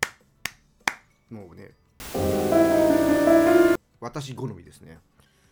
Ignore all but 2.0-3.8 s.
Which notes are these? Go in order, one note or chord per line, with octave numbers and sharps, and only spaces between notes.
G2 D#3 G#3 C4 G4
F#4
E4
D#4
D4
D4
E4
F4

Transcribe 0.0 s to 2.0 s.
もうね